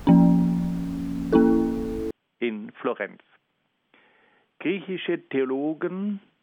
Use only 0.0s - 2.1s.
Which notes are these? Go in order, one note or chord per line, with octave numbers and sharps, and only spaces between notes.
F3 A#3 C#4
A#3 C#4 E4 A4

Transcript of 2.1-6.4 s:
in Florenz. Griechische Theologen